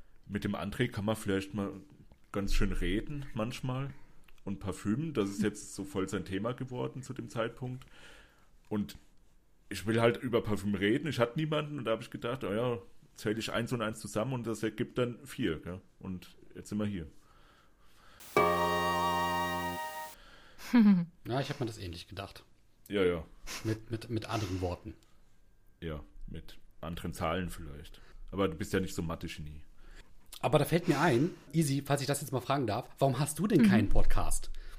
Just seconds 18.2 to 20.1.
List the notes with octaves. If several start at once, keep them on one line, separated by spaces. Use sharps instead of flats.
F2 G#4 D#5 G5 A#5 C#6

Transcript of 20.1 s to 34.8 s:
Ja, ich habe mir das ähnlich gedacht. Ja, ja, Mit, mit, mit anderen Worten. ja, mit anderen Zahlen vielleicht. Aber du bist ja nicht so Mathe-Genie. Aber da fällt mir ein, Easy, falls ich das jetzt mal fragen darf, warum hast du denn Mhm. keinen Podcast?